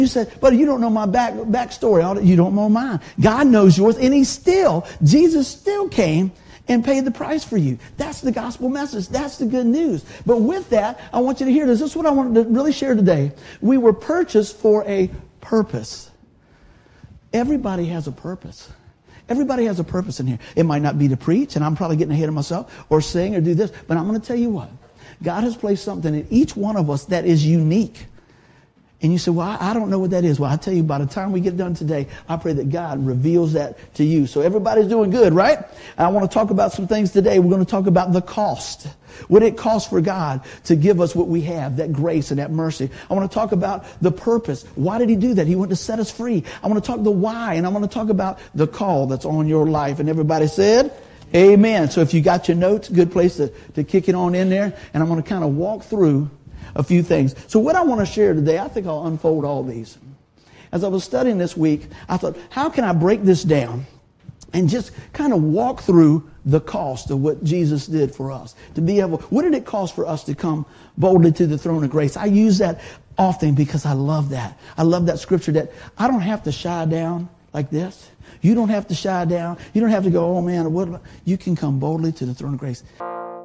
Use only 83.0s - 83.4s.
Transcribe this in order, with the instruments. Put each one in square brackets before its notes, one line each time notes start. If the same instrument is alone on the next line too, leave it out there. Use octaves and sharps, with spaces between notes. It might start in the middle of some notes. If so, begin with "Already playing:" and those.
Already playing: [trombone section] A#2 F3